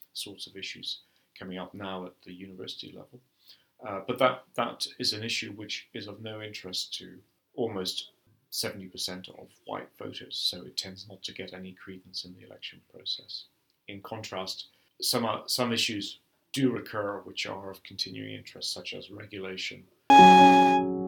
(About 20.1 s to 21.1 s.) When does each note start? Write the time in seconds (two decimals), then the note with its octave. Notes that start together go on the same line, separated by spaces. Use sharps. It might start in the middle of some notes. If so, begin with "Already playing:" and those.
Already playing: C#4 G#4 G#5
20.19 F#3
20.38 C#4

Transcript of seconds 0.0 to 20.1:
sorts of issues coming up now at the university level. Uh, but that, that is an issue which is of no interest to almost 70% of white voters, so it tends not to get any credence in the election process. In contrast, some, uh, some issues do recur which are of continuing interest, such as regulation,